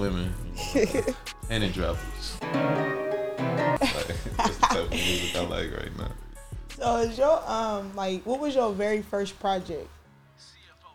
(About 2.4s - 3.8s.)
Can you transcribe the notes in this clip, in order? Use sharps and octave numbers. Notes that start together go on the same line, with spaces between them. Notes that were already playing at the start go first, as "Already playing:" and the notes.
D3 E3 B3 A5
D3 D#3 A3 B3 C#4 D#4
G4 D#5
G#4
C3 E3 B3 C4
D#3 F3 D4 D#4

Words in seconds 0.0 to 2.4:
women, and it droppers.